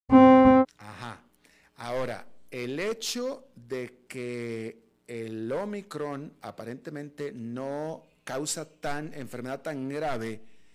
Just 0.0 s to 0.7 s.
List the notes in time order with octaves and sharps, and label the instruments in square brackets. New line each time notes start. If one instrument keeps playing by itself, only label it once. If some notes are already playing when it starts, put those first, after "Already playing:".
[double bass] C4